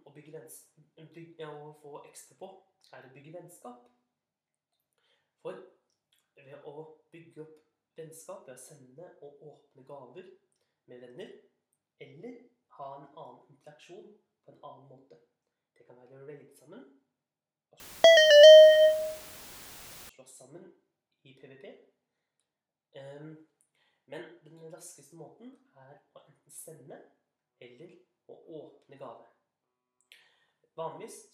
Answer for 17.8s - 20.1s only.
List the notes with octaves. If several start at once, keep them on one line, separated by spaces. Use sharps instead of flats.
E5
D#5
D5
D#5